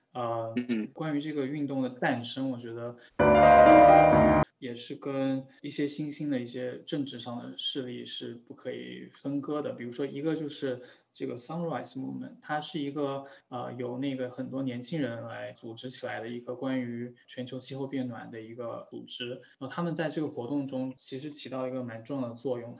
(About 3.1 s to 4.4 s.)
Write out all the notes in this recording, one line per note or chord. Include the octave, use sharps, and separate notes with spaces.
D2 B4 D5
F5
C5 D#5
D#5
D#3 D5 F5
D#5 G5
D2